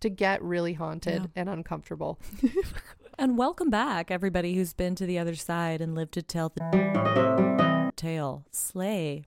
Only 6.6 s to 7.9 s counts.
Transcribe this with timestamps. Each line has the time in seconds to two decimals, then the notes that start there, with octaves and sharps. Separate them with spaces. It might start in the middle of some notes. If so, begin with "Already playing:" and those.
Already playing: E3
6.73 G3
6.95 A2
7.05 D#5
7.16 C3 E5
7.38 G3
7.59 E3 D#5